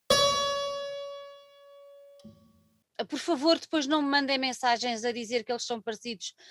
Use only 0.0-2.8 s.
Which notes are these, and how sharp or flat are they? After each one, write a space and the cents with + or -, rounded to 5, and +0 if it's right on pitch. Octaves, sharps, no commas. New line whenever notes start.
C#5 +30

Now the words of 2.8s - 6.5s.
por favor, depois não me mandem mensagens a dizer que eles são parecidos